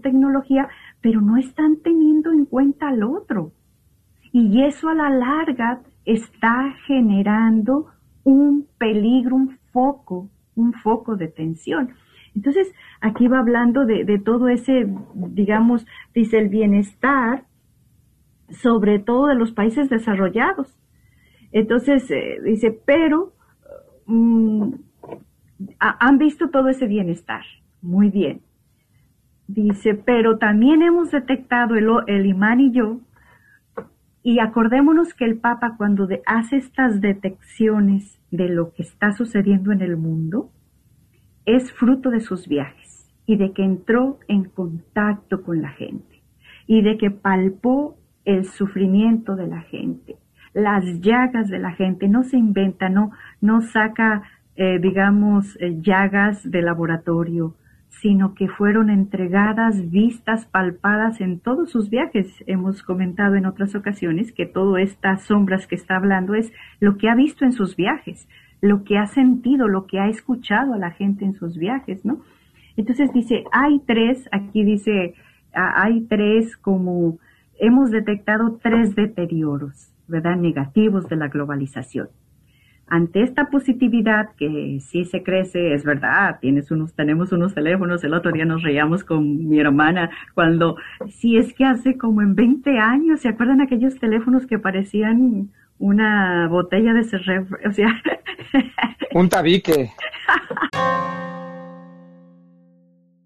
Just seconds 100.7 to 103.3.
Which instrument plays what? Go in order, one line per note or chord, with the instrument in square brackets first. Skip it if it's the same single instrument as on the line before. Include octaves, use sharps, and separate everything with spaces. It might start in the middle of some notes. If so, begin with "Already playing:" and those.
[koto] F3 C4 C#5